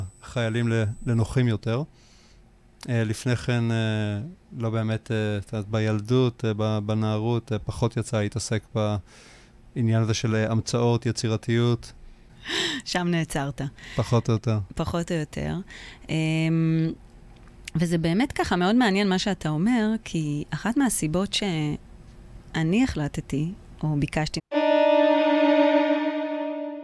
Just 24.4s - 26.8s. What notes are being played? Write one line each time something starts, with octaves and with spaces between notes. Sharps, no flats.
D4 D#4